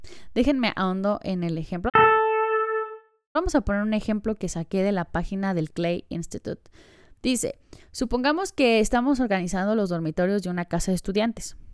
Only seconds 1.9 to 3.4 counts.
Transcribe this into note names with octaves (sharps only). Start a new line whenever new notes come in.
A4